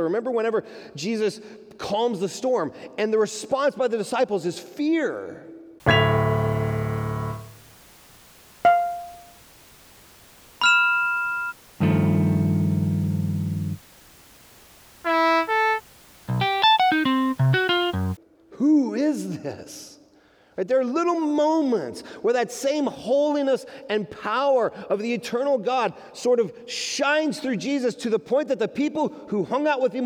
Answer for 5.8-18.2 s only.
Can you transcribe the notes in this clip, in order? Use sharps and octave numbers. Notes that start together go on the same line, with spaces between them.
D1 A2 G#6 B6 F7
F5
B5 F6 E7
G2 D#3 F3 A3
E4
A4
B1
G4
A5
F#5
D#4
C4
C3
F#4
F4
F#2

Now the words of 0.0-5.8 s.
Remember, whenever Jesus calms the storm, and the response by the disciples is fear.